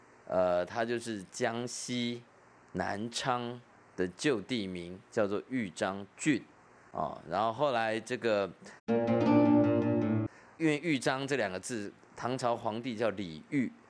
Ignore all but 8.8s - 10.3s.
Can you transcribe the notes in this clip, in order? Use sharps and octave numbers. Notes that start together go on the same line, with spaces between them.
A#2 A#3
A#2 C4
D#4
A#2 D4
A#2
A#2
A#2
A2